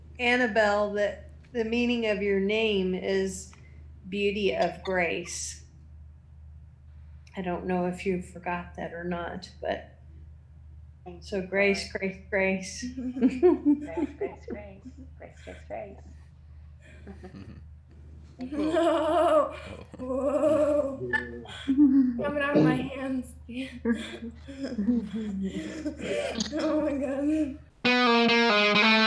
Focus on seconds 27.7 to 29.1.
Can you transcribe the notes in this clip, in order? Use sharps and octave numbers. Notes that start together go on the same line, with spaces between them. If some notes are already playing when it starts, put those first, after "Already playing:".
B3
A#3
A#3
G#3
G#3
A3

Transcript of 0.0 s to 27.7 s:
Annabelle that the meaning of your name is beauty of grace. I don't know if you forgot that or not, but so grace, grace, grace. Grace, grace, grace, grace, grace, grace. No. Whoa. Coming out of my hands. oh my god.